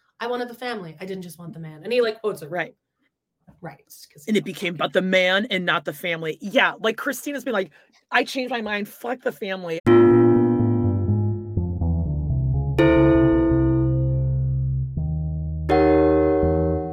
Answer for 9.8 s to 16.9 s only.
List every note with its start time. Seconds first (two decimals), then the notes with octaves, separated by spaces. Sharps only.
9.86 A2 A3 B3 D4 F4
10.10 A#2 A#3
10.35 A#2 A#3
10.59 A2 A3
10.84 G2 G3
11.08 G#2 G#3
11.56 F2 F3
11.81 E2 E3
12.05 D2 D3
12.29 C2 C3
12.53 C#2 C#3
12.78 D2 D3 E4 A4 C5
12.96 C#2 C#3
13.14 C2 C3
13.32 B1 B2
13.50 C2 C3
14.96 D#2 D#3
15.69 D#4 G4 A#4 C#5 F#5
16.43 E2 E3